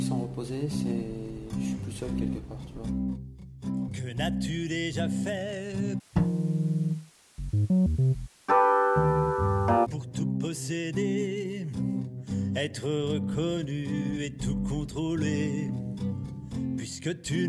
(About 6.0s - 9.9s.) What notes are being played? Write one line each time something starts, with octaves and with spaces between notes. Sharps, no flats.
D#3 F3
F#1
G#2
F#3
D#2
C3
E1
G4 A4 B4
D2 D#3
D#1 G2
A#2